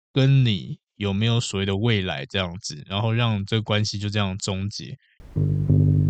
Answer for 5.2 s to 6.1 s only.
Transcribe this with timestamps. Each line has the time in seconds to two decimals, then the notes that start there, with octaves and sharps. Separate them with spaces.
5.36 G1
5.69 G1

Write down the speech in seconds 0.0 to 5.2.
跟你有没有所谓的未来这样子，然后让这个关系就这样终结。